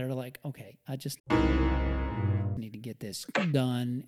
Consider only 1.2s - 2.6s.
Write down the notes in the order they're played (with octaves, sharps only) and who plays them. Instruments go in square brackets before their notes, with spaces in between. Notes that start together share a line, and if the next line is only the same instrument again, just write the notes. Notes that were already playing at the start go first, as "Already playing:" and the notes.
[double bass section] F#1 C2 [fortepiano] G#2 D#3 E3
[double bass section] G2 A#2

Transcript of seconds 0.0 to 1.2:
are like, okay, I just